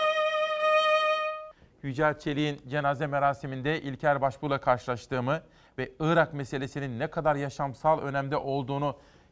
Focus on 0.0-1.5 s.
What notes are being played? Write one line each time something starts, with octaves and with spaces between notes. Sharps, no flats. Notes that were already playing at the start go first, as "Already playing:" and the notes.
Already playing: D#5
D#5